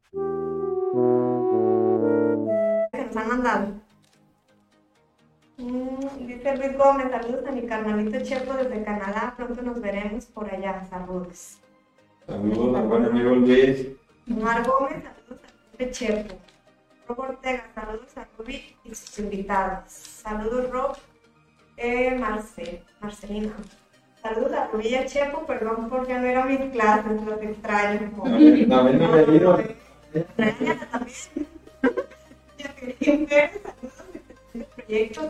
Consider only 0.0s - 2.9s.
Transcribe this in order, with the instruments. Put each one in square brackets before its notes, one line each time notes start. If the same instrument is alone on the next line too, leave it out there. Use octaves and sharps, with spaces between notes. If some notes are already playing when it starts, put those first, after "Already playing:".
[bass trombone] E2 [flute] G4
[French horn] F#4
[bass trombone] B2 [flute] E4
[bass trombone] A2
[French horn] D4 [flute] A#4
[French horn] G#3 [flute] E5